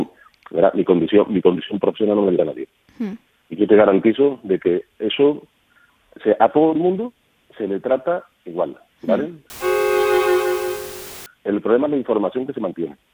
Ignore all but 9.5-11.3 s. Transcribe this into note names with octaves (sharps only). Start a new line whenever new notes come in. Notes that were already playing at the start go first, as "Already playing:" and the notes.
F#4 G#4 C5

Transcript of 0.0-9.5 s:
no- mi condición mi condición profesional no me da nadie. Hmm. Y yo te garantizo de que eso, o sea, a todo el mundo se le trata igual, ¿vale?